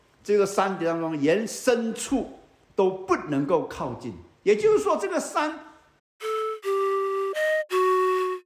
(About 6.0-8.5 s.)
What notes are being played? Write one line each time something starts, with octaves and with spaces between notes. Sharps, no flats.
A4
G4
D#5
F#4